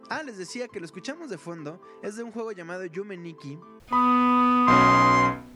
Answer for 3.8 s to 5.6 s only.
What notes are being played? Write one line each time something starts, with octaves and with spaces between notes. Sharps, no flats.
B3 B5 D#6
B1 B2 C#4 C6